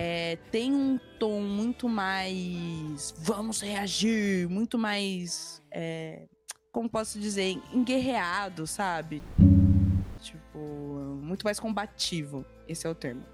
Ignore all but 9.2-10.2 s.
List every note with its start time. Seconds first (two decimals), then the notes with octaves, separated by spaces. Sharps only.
9.38 E2 G2 C#4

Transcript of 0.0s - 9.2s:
é, tem um tom muito mais vamos reagir, muito mais. É, como posso dizer, enguerreado, sabe?